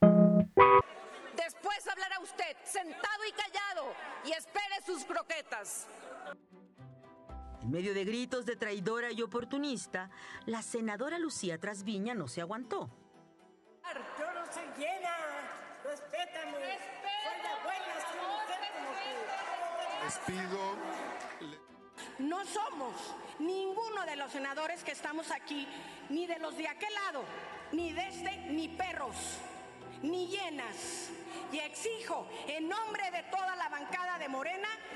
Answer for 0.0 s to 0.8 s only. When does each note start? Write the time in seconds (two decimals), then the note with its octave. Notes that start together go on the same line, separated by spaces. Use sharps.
0.02 F3 G#3 D#5
0.57 G4 B4 B5 C#6 D#6